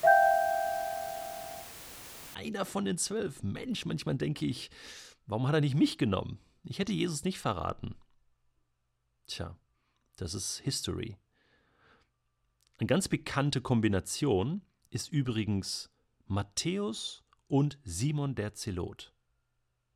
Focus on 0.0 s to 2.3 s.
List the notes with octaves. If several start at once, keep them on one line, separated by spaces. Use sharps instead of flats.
E5 F5 G5 G6